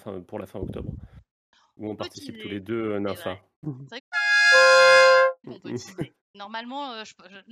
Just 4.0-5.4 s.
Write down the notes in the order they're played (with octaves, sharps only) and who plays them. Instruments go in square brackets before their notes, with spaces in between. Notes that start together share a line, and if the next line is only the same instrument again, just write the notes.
[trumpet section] F5 G#5
[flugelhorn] C5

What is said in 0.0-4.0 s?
fin- pour la fin octobre, où on participe tous les deux, euh, c'est Nympha. C'est vrai